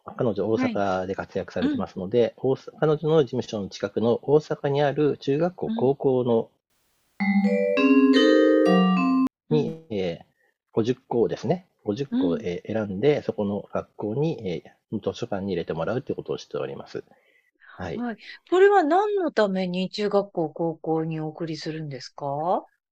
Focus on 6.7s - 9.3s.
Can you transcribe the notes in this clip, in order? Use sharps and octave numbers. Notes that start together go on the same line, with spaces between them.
G3 G#3
B4 D5
C4 C#4 G#4
D#4 G4 A4 A#4 C5
F#3 F5 D6
C4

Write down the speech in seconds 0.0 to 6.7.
彼女大阪で活躍されてますので、はいうん、彼女の事務所の近くの大阪にある中学校、高校の